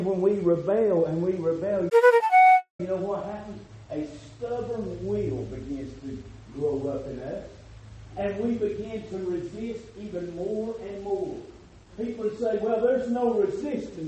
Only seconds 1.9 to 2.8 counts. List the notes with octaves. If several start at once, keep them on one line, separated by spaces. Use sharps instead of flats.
A#4
B4
A#4
A5
F#5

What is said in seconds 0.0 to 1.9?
when we rebel and we rebel,